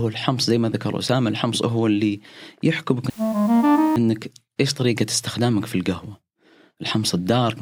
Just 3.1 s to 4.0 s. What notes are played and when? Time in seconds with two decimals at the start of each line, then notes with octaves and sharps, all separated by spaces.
3.18 A3
3.33 G#3
3.47 A#3
3.63 D4
3.77 D#4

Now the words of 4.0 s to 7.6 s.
إنك إيش طريقة استخدامك في القهوة الحمص الدارك